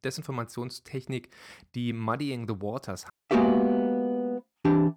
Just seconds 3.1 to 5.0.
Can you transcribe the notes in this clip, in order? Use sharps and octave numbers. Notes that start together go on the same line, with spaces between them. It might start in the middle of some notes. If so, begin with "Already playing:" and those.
G#3 A#3 B3 F#4 G4 E5
E3 D4 G4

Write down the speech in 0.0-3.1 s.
Desinformationstechnik, die Muddying the Waters